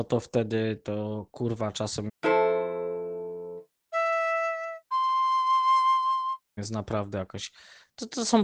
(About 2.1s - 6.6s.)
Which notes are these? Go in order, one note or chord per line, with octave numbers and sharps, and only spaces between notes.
F2 E4 A4 C5
E5
C6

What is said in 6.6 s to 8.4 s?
jest naprawdę jakoś. To, to są